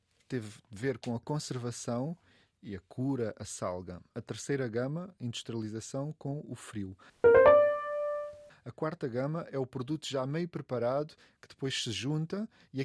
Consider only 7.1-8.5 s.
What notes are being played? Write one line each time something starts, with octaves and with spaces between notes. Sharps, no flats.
A#4
C5
D5